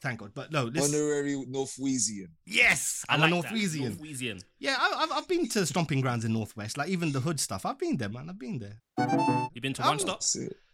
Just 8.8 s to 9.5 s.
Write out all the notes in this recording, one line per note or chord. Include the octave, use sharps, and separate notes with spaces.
B2 D3 F#5
G5
C#3 E3
A5
B2 D3